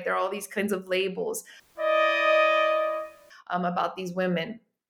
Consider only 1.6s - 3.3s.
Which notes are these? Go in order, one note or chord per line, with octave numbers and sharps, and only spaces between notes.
E4 D5 D#5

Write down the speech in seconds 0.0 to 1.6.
There are all these kinds of labels